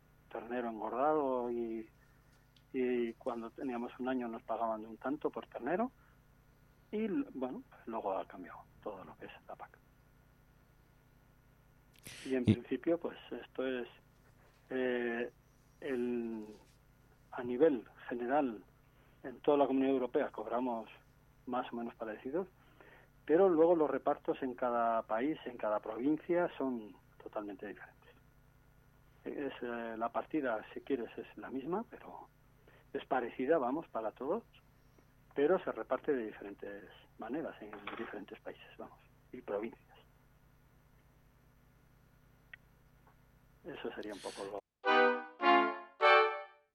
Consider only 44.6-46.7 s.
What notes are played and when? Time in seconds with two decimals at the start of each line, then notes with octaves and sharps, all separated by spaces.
44.85 B3 D#4 G4 B4
45.42 A3 C#4 F4
46.00 F#4 A4 D5 G5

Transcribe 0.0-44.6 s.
ternero engordado y, y cuando teníamos un año nos pagaban de un tanto por ternero y bueno, luego ha cambiado todo lo que es la PAC. Y en principio, pues esto es eh, el, a nivel general en toda la Comunidad Europea cobramos más o menos parecidos, pero luego los repartos en cada país, en cada provincia son totalmente diferentes. Es, eh, la partida, si quieres, es la misma, pero es parecida, vamos, para todos, pero se reparte de diferentes maneras en diferentes países, vamos, y provincias. Eso sería un poco lo...